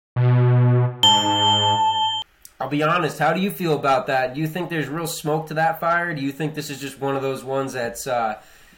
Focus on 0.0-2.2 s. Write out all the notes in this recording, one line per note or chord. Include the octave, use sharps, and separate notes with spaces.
B2
G#2 A5 G7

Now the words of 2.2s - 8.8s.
I'll be honest, how do you feel about that? Do you think there's real smoke to that fire? Do you think this is just one of those ones that's, uh,